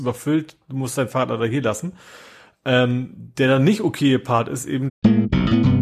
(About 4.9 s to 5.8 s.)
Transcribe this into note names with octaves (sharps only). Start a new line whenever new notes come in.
A2 G#3 A#3
F#1 B1 C3
A2 B3
F1 G2 C3 B3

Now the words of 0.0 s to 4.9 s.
überfüllt, du musst dein Fahrrad da hier lassen. Ähm, der dann nicht okaye Part ist eben,